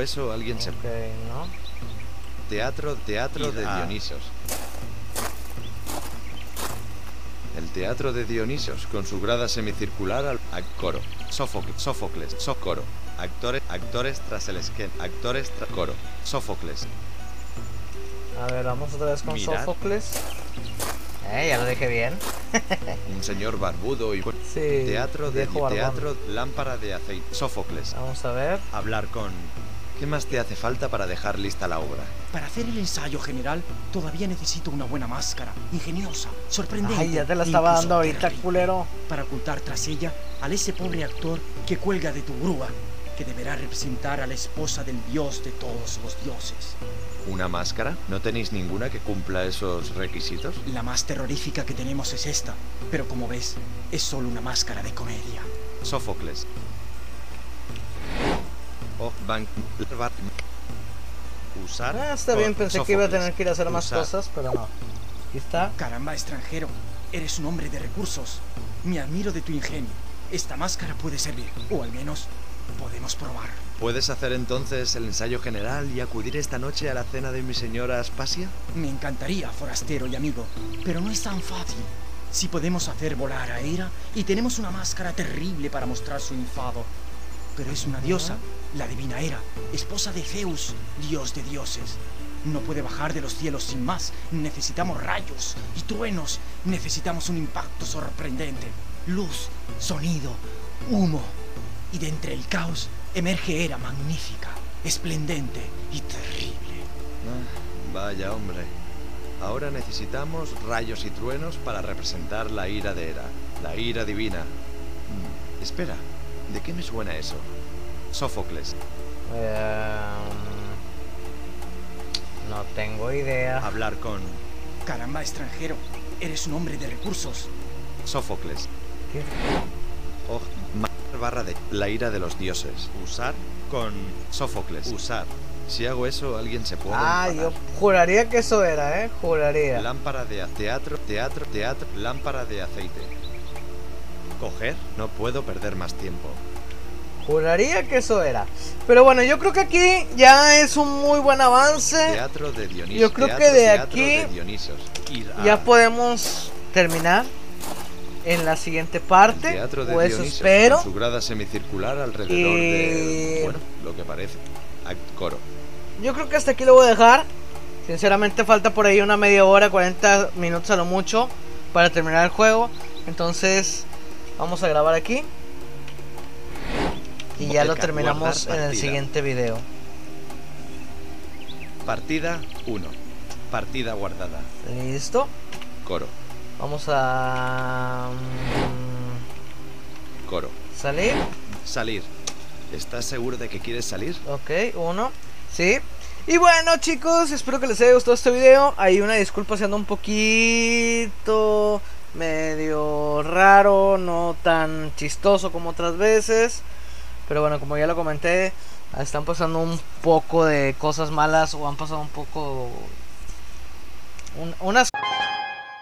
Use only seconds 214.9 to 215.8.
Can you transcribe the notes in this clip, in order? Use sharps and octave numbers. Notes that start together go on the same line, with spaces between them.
G#5
C6
G5
G#5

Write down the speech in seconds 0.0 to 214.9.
eso, alguien se ¿no? Teatro, teatro de Ir a- Dionisios. El teatro de Dionisios, con su grada semicircular al coro. Sófocles, Sófocles, Socoro. Actores, actores tras el esquema. Actores tras coro. Sófocles. A ver, vamos otra vez con Sófocles. Eh, ya lo dije bien. Un señor barbudo y sí, teatro de teatro lámpara de aceite. Sófocles. Vamos a ver. Hablar con ¿Qué más te hace falta para dejar lista la obra? Para hacer el ensayo general todavía necesito una buena máscara, ingeniosa, sorprendente. Ay, ya te la estaba dando ahorita, culero. Para ocultar tras ella al ese pobre actor que cuelga de tu grúa, que deberá representar a la esposa del dios de todos los dioses. ¿Una máscara? ¿No tenéis ninguna que cumpla esos requisitos? La más terrorífica que tenemos es esta, pero como ves, es solo una máscara de comedia. Sófocles, o bank usar. Ah, está bien, pensé que iba a tener que ir a hacer más cosas, pero no. Aquí está. Caramba, extranjero. Eres un hombre de recursos. Me admiro de tu ingenio. Esta máscara puede servir, o al menos podemos probar. ¿Puedes hacer entonces el ensayo general y acudir esta noche a la cena de mi señora Aspasia? Me encantaría, forastero y amigo, pero no es tan fácil. Si podemos hacer volar a Eira y tenemos una máscara terrible para mostrar su enfado, pero es una diosa la divina Hera, esposa de Zeus, dios de dioses. No puede bajar de los cielos sin más. Necesitamos rayos y truenos. Necesitamos un impacto sorprendente. Luz, sonido, humo. Y de entre el caos emerge Hera magnífica, esplendente y terrible. Ah, vaya hombre. Ahora necesitamos rayos y truenos para representar la ira de Hera, la ira divina. Mm, espera, ¿de qué me suena eso? Sófocles. Em, no tengo idea. Hablar con... Caramba, extranjero. Eres un hombre de recursos. Sófocles. ¿Qué? Oh, barra de la ira de los dioses. Usar con Sófocles. Usar. Si hago eso, alguien se puede. Ah, yo juraría que eso era, ¿eh? Juraría. Lámpara de teatro, teatro, teatro, lámpara de aceite. ¿Coger? No puedo perder más tiempo. Juraría que eso era. Pero bueno, yo creo que aquí ya es un muy buen avance. Teatro de Dionisos. Yo creo que de aquí ya podemos terminar en la siguiente parte. teatro de o eso espero. su grada semicircular alrededor de bueno, lo que parece coro. Yo creo que hasta aquí lo voy a dejar. Sinceramente falta por ahí una media hora, 40 minutos a lo mucho para terminar el juego. Entonces, vamos a grabar aquí. Y ya lo terminamos en el siguiente video. Partida 1. Partida guardada. Listo. Coro. Vamos a... Mm, Coro. ¿Salir? Salir. ¿Estás seguro de que quieres salir? Ok, uno. Sí. Y bueno chicos, espero que les haya gustado este video. Hay una disculpa siendo un poquito medio raro, no tan chistoso como otras veces. Pero bueno, como ya lo comenté, están pasando un poco de cosas malas o han pasado un poco... unas